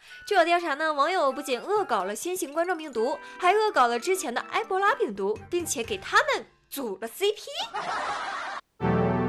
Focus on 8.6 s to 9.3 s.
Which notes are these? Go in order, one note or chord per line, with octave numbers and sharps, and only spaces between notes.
E2 B2 F#3 A3 G4 A4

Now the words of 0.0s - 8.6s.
据我调查呢，网友不仅恶搞了新型冠状病毒，还恶搞了之前的埃博拉病毒，并且给他们组了 CP。